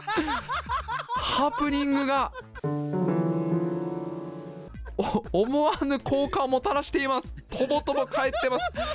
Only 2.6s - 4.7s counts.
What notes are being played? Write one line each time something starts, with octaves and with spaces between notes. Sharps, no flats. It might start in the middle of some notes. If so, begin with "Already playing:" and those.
D3
F#3
F3
E3
F3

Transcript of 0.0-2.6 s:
ハプニングが